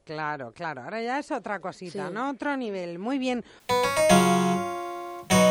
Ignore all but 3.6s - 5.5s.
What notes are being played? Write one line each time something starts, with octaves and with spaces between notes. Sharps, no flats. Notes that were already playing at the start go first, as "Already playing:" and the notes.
B3
C#4
D#4
C#3 F#3 C#4 F4
B2 F#3 D#4 F#4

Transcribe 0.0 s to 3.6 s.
Claro, claro. Ahora ya es otra cosita, Sí. ¿no? Otro nivel. Muy bien.